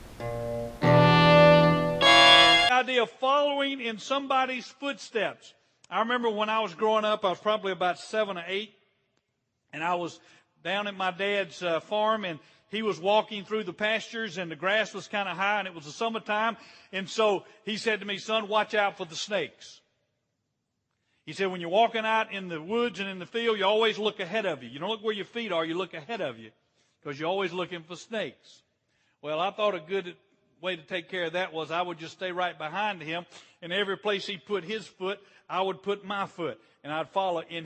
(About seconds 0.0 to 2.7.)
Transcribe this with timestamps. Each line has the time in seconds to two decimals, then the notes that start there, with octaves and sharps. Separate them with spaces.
0.20 A#2
0.83 E2 B2 D4 B4 D5
2.02 E3 C#5 F5 G#6